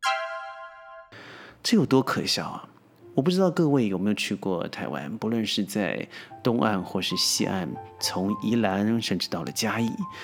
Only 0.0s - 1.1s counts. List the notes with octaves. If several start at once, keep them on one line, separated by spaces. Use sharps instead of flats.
E5 G5 C6 F6 G#6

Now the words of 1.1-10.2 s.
这有多可笑啊！我不知道各位有没有去过台湾，不论是在东岸或是西岸，从宜兰甚至到了嘉义，